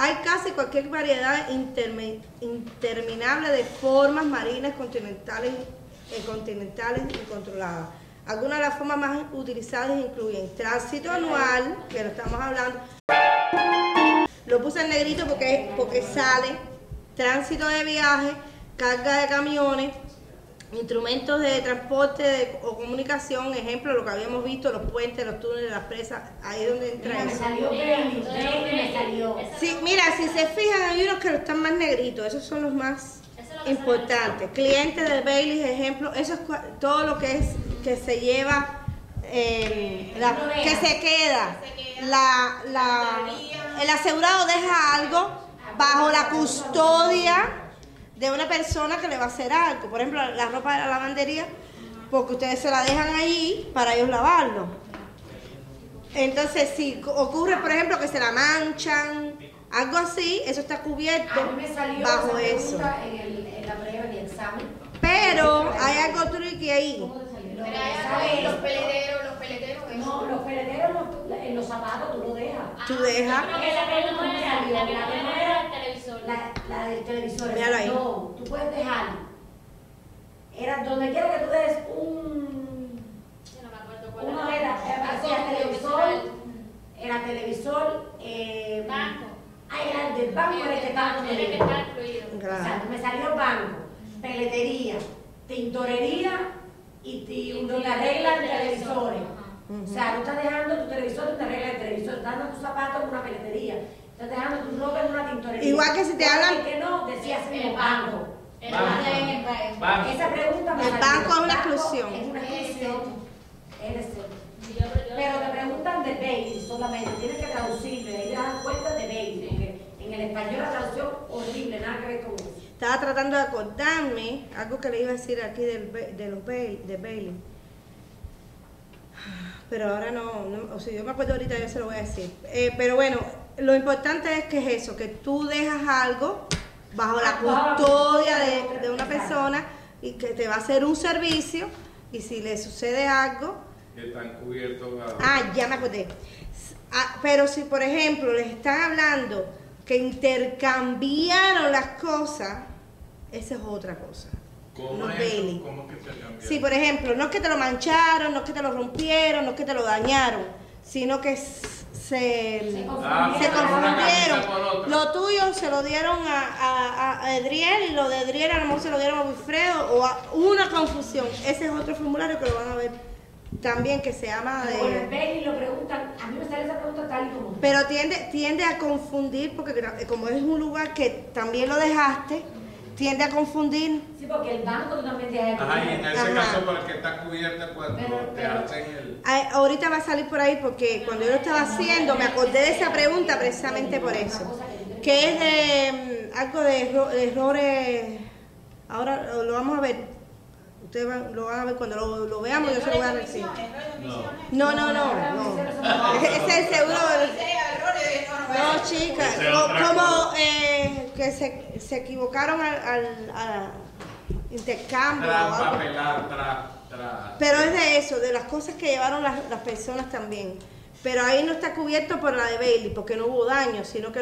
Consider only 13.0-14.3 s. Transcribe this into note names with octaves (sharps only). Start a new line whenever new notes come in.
D5 F5 F#5 G#5 A5
F4 G#5
C6
D#4 F4 A5 A#5 C#6